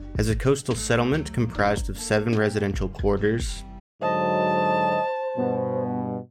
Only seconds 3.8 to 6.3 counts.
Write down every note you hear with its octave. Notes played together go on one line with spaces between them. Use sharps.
G#2 D3 F#3 C5 D#5 A5
G2 B2 B3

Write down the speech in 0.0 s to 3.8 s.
as a coastal settlement comprised of seven residential quarters,